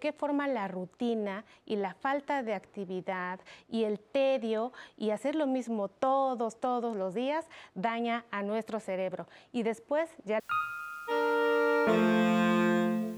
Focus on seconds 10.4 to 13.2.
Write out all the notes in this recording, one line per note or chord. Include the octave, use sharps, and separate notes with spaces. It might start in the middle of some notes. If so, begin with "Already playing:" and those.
D#6 F6
D4 A#4
F3 A3